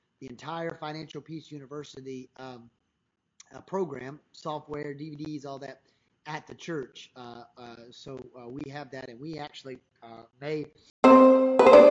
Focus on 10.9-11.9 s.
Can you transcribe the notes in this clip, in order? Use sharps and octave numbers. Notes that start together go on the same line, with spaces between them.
C4 C5
B4
C5
D4 D5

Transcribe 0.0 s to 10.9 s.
the entire Financial Peace University um, uh, program, software, DVDs, all that at the church. Uh, uh, so uh, we have that, and we actually uh, may